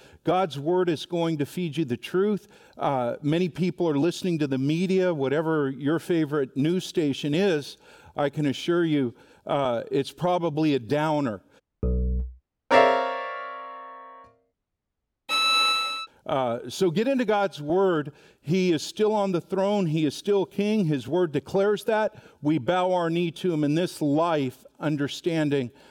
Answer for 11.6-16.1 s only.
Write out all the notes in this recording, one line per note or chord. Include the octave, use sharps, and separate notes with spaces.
B1
C4 A#4 C#5 D5 E5 F5
E6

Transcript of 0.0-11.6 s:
God's Word is going to feed you the truth. Uh, many people are listening to the media, whatever your favorite news station is. I can assure you uh, it's probably a downer.